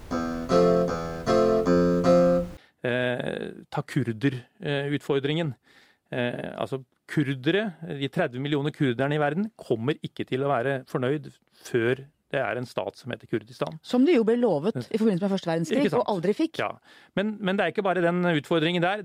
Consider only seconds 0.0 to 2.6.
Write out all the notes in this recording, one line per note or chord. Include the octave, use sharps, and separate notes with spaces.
E2
C3 F3 A3
E2
C3 F3 A3
F2
C3 F3